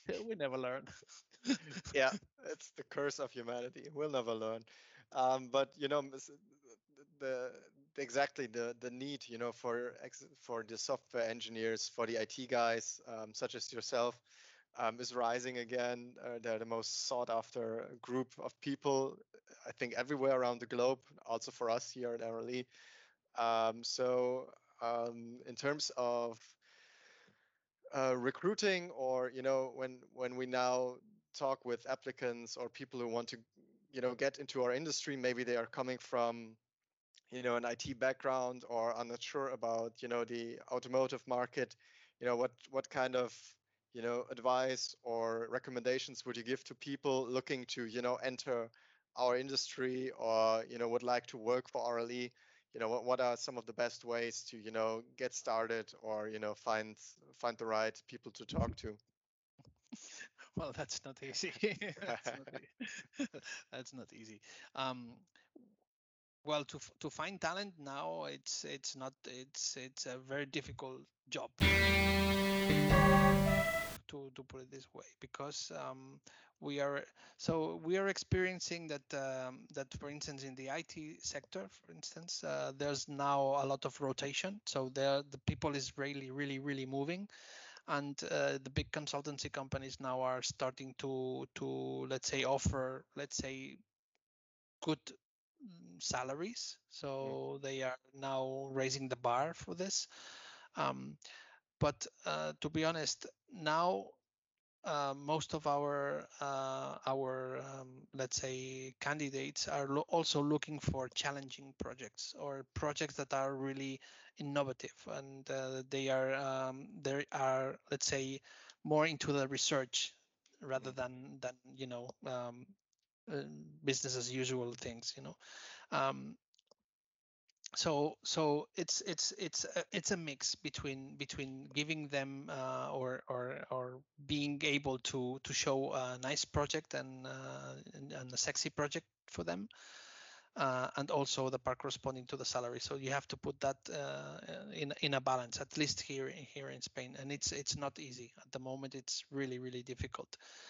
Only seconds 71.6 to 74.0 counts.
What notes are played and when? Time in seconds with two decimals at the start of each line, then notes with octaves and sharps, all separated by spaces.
71.62 E2 A2 G3
72.69 D3
72.90 D1 G1 E3 G4 C#5
73.46 E5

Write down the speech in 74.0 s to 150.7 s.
to to put it this way because um, we are so we are experiencing that um, that for instance in the IT sector for instance uh, there's now a lot of rotation. So there the people is really really really moving. And uh, the big consultancy companies now are starting to to let's say offer let's say good salaries. So they are now raising the bar for this. Um, but uh, to be honest, now uh, most of our uh, our um, let's say candidates are lo- also looking for challenging projects or projects that are really innovative and uh, they are um, they are let's say more into the research rather than than you know um, uh, business as usual things you know. Um, so so it's it's it's a, it's a mix between between giving them uh, or or or being able to to show a nice project and uh, and, and, a sexy project for them uh, and also the part corresponding to the salary. So you have to put that uh, in in a balance at least here here in Spain. And it's it's not easy. At the moment it's really really difficult